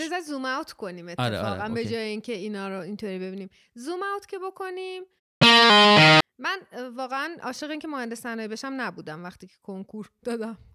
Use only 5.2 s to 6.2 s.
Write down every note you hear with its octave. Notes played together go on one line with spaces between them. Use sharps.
A#3
G#3
D#3